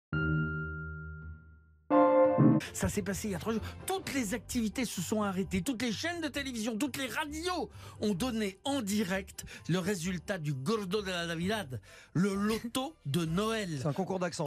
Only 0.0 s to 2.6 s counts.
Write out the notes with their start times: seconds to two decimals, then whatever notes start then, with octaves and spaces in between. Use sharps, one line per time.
0.13 D#2 F6
1.91 D4 C5 F5 A5 C6
2.38 C3 D#3 A3 C4 D4 D#4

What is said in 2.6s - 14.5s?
Ça s'est passé il y a trois jours. Toutes les activités se sont arrêtées, toutes les chaînes de télévision, toutes les radios ont donné en direct le résultat du Gordo de la Navidad, le loto de Noël. C'est un concours d'accent.